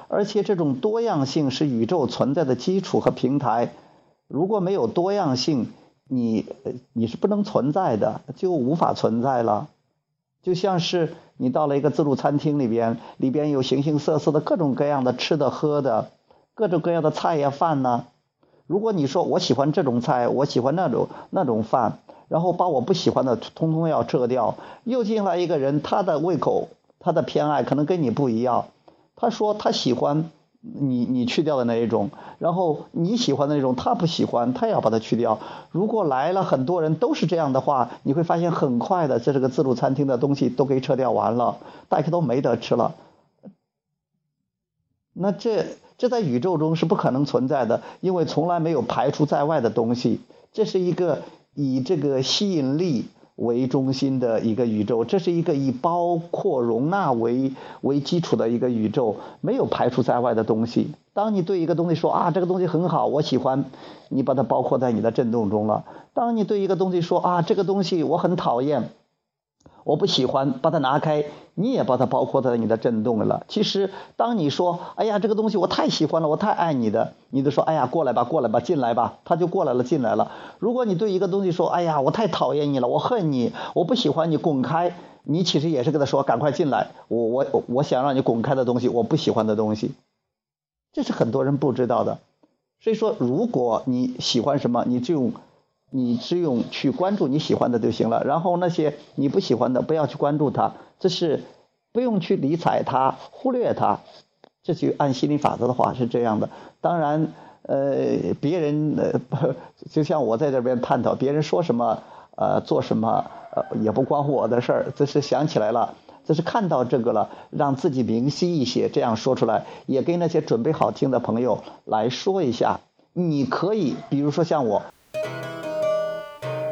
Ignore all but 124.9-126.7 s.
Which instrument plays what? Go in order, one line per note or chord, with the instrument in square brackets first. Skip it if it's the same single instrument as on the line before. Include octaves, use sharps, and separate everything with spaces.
[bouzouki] D#4
C3 E3 G#3 E4
E4
D#4
D4
C3 D#3 F#3 A3 D#4